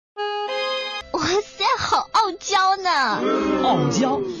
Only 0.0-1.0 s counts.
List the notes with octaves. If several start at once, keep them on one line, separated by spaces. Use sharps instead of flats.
G#4
C5 G#5 C6 D#6